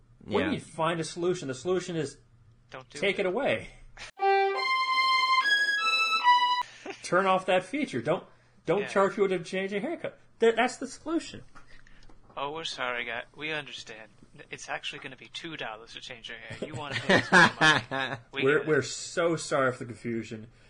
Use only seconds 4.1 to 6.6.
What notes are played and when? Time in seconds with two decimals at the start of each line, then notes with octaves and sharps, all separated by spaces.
4.21 G4
4.57 C6
4.90 C6
5.44 G#6
5.84 E6
6.23 B5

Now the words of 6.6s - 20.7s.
turn off that feature. Don't don't Yeah. charge people to change a haircut. That, that's the solution. Oh, we're sorry, guy. We understand. It's actually going to be two dollars to change your hair. You want to pay us more money? We We're, we're so sorry for the confusion.